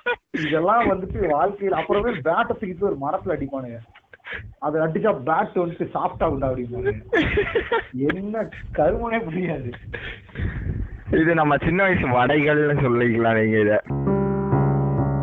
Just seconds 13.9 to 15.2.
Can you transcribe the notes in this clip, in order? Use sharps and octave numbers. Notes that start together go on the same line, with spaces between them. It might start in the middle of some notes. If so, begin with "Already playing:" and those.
Already playing: C#2
G3
C#2
C#2